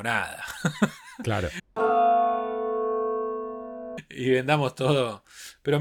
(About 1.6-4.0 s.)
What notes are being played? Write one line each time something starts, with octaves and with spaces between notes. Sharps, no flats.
A3 B3 F5